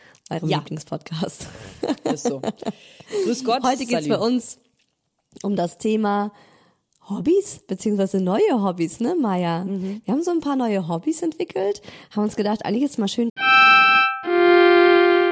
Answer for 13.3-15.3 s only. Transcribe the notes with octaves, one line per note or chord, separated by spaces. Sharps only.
G5 E6
F4 G4